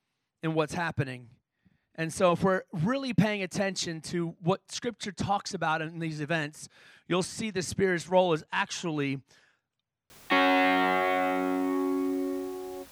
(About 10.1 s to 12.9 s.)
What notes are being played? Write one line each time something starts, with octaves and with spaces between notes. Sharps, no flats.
C#4 F#4